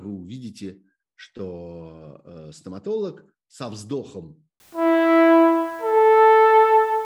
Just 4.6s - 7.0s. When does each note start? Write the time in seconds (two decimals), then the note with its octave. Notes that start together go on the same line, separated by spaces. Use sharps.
4.75 E4
5.82 A4